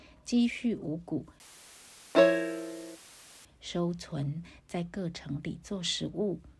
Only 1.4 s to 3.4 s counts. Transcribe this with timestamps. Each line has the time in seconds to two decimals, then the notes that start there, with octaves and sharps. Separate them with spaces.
2.15 F3 E4 A#4 C#5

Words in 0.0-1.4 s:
积蓄五谷，